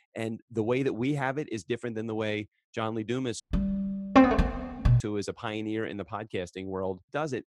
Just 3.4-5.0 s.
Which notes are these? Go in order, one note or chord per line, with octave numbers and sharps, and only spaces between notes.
G3
C4
B3
A3
B3
B2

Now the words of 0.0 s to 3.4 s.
And the way that we have it is different than the way John Lee Dumas,